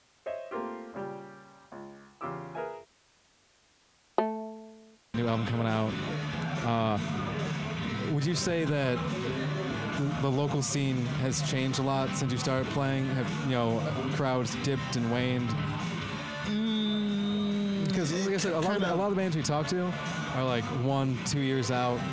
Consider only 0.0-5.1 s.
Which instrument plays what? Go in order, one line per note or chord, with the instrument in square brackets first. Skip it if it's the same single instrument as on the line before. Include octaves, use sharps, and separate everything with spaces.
[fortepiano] C5 C#5 D#5 E5
A3 A#3 C4 F4 G4
A#2 C#3 G3 G4
C#2
E2 C#3 F4 G4 D6 E6
G#4 A#4 B4 E5 G#5
[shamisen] A3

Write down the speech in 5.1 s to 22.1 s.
new album coming out. Uh, would you say that the, the local scene has changed a lot since you started playing? Have, you know, crowds dipped and waned? Because, like I said, a lot, of, a lot of the bands we talk to are like one, two years out